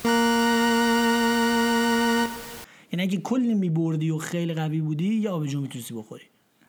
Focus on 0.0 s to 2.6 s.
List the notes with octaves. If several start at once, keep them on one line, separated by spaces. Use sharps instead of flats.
A#3 A#5 F#6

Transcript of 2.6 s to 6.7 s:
یعنی اگه کل میبردی و خیلی قوی بودی یه آبجو می‌تونستی بخوری.